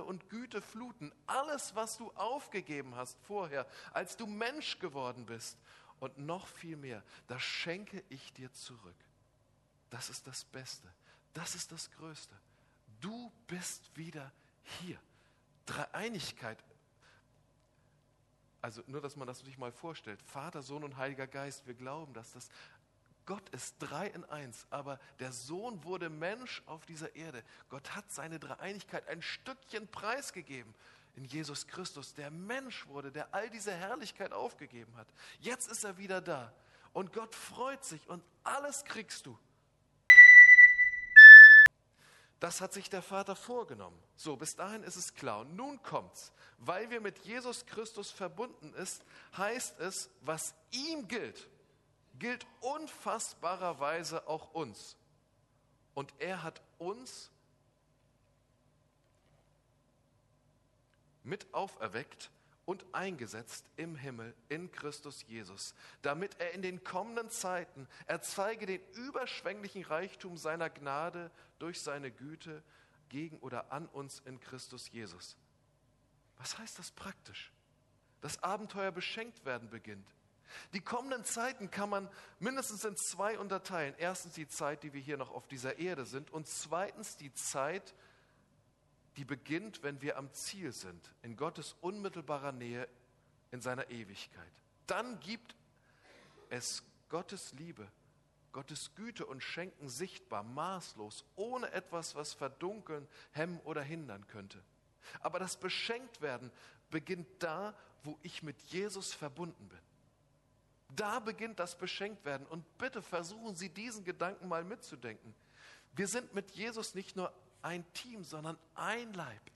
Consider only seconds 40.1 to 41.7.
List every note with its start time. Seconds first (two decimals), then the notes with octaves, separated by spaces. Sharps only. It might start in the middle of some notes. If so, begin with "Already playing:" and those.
Already playing: B6
41.17 A6